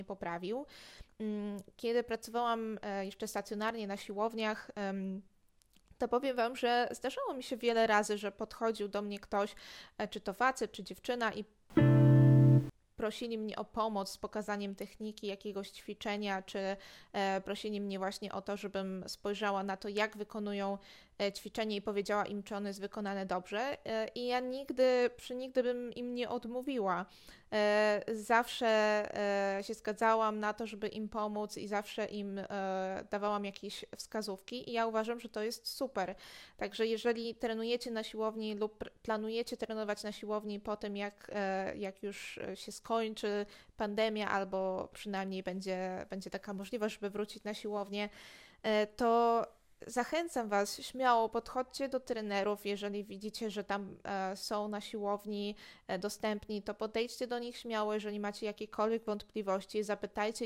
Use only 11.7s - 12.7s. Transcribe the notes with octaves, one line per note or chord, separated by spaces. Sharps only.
C3 A3 D4 E4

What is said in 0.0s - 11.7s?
poprawił. Mm, kiedy pracowałam jeszcze stacjonarnie na siłowniach, to powiem Wam, że zdarzało mi się wiele razy, że podchodził do mnie ktoś, e, czy to facet, czy dziewczyna, i